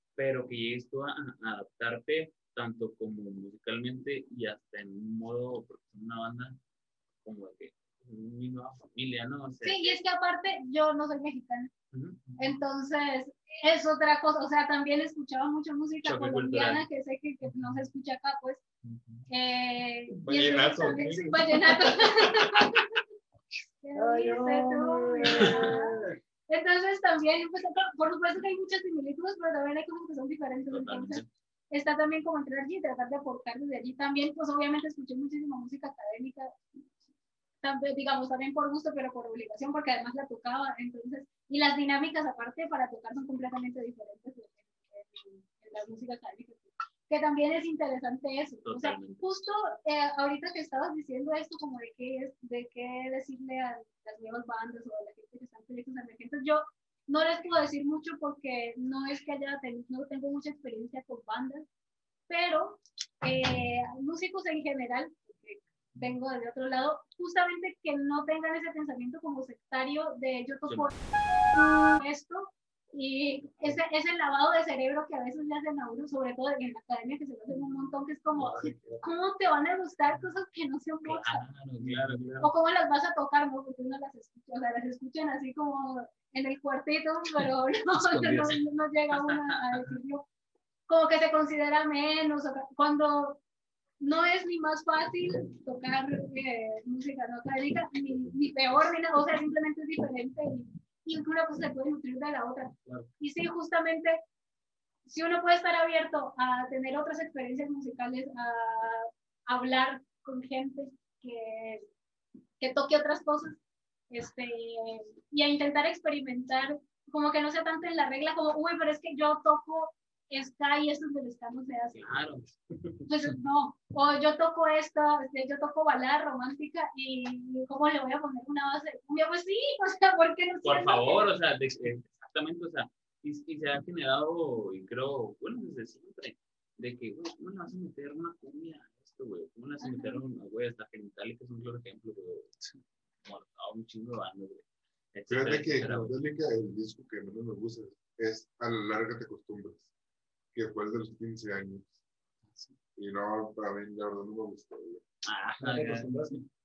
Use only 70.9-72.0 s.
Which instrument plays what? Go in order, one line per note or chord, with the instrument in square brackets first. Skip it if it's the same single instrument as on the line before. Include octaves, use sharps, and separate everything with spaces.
[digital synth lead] G#5
[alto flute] F#5
[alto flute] D#4 [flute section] D6 F#6